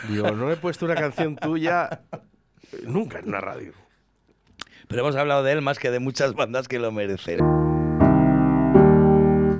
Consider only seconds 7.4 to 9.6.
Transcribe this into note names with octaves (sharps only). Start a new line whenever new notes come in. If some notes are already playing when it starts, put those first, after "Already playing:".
Already playing: D#2 D#3 A#3 F4
C2 C3 D#3
D#2 D#3 G3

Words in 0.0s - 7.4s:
Digo, no he puesto una canción tuya nunca en una radio. Pero hemos hablado de él más que de muchas bandas que lo merecen.